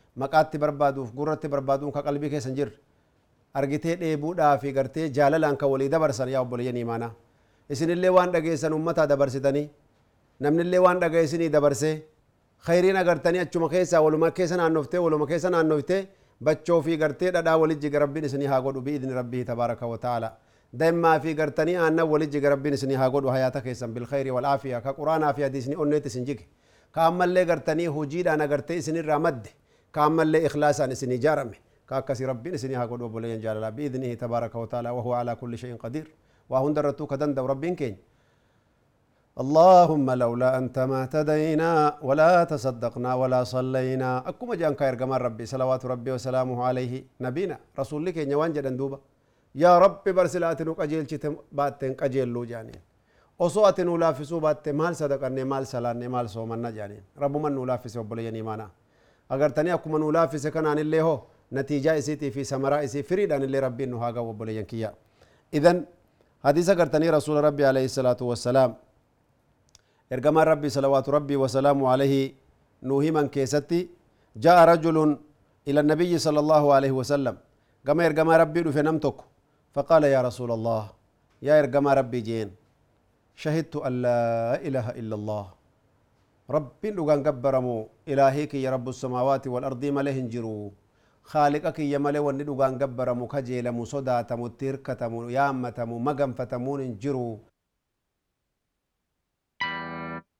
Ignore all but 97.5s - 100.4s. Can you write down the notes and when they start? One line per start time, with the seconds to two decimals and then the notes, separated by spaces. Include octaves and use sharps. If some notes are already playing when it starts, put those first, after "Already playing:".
99.61 E2 G3 B5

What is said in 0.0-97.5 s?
maqaatti barbaaduuf gurratti barbaaduun ka qalbii keessan jirre argitee dheebuudhaa fi gartee jaalalaan kan walii dabarsan yaa obboleeyyan imaanaa isinillee waan dhageessan ummataa dabarsitanii namnillee waan dhagaye isinii dabarsee khayriin agartanii achuma keessaa waluma keessa naannoftee waluma keessa naannoftee bachoo fi gartee dhadhaa walit jiga rabbiin isinii haa godhu biidni rabbii tabaaraka wa ta'ala دائما في قرطني أنا ولجي قربي نسني هاقود وحياتا كيسا بالخير والعافية. كقرآن في حديث ني أني تسنجيك كامل لي قرطني هو أنا قرطي سني رامد كامل لي إخلاصا نسني جارمي. كأكسي ربي نسني هاقود وبولي جال الله بإذنه تبارك وتعالى وهو على كل شيء قدير. وهن درتو كدند ربي كين. اللهم لولا أنت ما تدينا ولا تصدقنا ولا صلينا. أكما جان كاير ربي صلوات ربي وسلامه عليه نبينا. رسول لك نوان جدا دوبا يا ربي برسل اتنو قجيل چي باتن قجيل لو جاني اوسو اتنو لافسو بات مال صدقه ني مال صلاه ني مال صوم ان جاني رب من لافس وبل يني مانا. اگر تني أكو من لافس كان ان له نتيجة اسيتي في سمرا إسي فريد ان لربي انه هاغا وبل ينكيا اذا حديث اگر تني رسول ربي عليه الصلاة والسلام. إرغم ربي صلوات ربي وسلام عليه نوهي من كيستي. جاء رجل إلى النبي صلى الله عليه وسلم. كما إرغم ربي دفنم توكو فقال يا رسول الله يا إرقما ربي جين شهدت أن لا إله إلا الله. رب لغان قبرمو إلهيك يا رب السماوات والأرض ما لهن جرو خالقك يا ملي ونلغان قبرمو كجيل مصدا تمو تيركة تمو يامة تمو مغم فتمون جرو